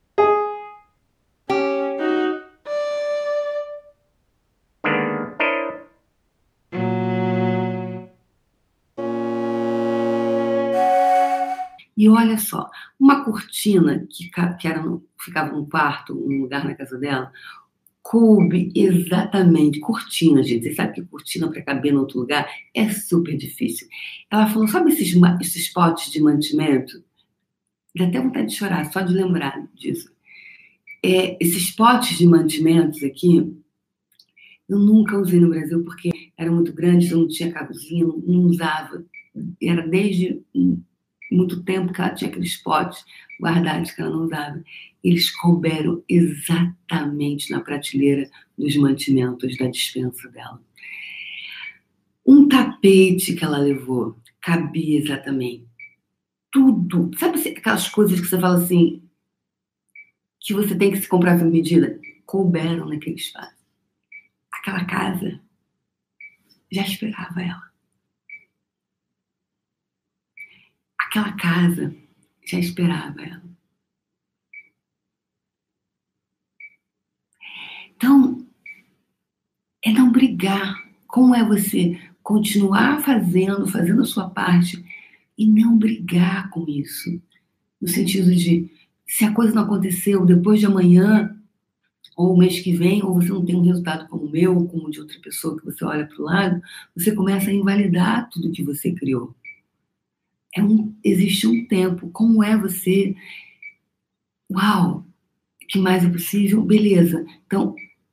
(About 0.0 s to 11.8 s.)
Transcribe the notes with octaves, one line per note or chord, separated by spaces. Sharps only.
G#4
C#4 G4
D#4 F#4
D5
D3 D#3 G#3 A#3 B3 D4
D4 E4 A#4 C5 C#5 D#5
A#2 F#3
A#2 C#4
F#5